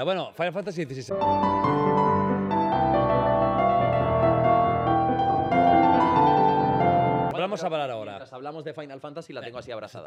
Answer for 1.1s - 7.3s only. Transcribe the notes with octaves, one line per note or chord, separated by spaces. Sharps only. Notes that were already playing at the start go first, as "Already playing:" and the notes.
Already playing: A1 G3 D5
G2 A5
G2 B5
D3 C6
G3
B5
G2
B3
E4 A5
C2 G5
B2 D5
B3 E5
D5
E4
E5
B2 F5
E5
E1 D5
E5
E1
E2 E5
B2 F5
E1
E3 G5
B3
G5
G1
F2 F5
G5
E3
A5
B3
B5
D3 A5
G5
G3 A5
G5
F1
F2 F5
D3